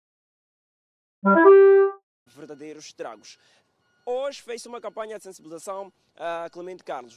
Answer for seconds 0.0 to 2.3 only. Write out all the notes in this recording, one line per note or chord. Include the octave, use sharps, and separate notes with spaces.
G3
E4
G4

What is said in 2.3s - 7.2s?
verdadeiros estragos. Hoje fez uma campanha de sensibilização a Clemente Carlos,